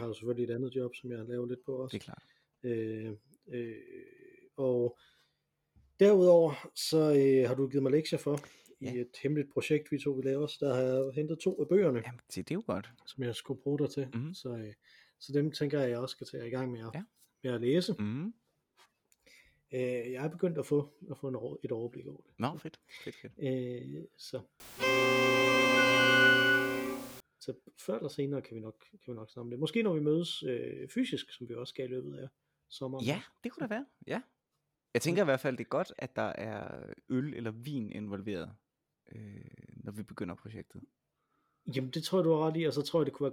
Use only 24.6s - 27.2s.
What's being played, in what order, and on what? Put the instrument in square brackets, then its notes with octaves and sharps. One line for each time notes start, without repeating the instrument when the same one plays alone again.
[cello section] B2 C#4 G4 [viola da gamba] C5
[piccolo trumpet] F#6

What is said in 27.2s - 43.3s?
så før eller senere kan vi nok, kan vi nok snakke om det. Måske når vi mødes øh, fysisk, som vi også skal i løbet af sommeren. Ja, det kunne da være. Ja. Jeg tænker i hvert fald, det er godt, at der er øl eller vin involveret, øh, når vi begynder projektet. Jamen det tror jeg, du har ret i, og så tror jeg, det kunne være